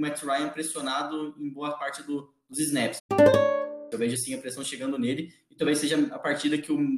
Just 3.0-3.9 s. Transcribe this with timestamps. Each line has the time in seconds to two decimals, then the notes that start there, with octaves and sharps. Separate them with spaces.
3.11 G4
3.18 D4
3.26 C5
3.34 C#5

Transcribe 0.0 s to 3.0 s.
o Matt Ryan pressionado em boa parte do, dos snaps.